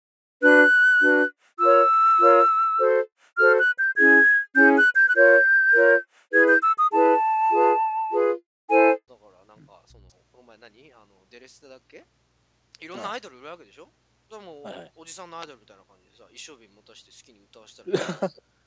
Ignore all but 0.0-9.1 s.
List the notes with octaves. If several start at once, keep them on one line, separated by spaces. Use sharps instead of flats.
D4 F#4 B4 F#6
D4 F#4 B4
F4 A#4 C#5 E6
F4 A#4 C#5
F#4 A4 C5
F#4 A4 C5 F6
F#6
G6
C#4 E4 G#4 G#6
C#4 E4 G#4 G6
F#6
G6
F#6
F4 A#4 C#5 G6
F4 A#4 C#5
E4 G#4 B4 G#6
G6
E6
D#6
E4 G#4 B4 A5
F4 G#4 B4
F4 G#4 B4
E4 A4 C5 G#5